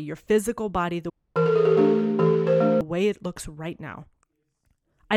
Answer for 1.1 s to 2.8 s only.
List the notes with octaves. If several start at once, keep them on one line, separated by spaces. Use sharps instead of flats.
E3 A#4
A4
G#4
G4 A4
A3 D4 G4 A4
E3 G4 A4
A#4 C5
A3 D4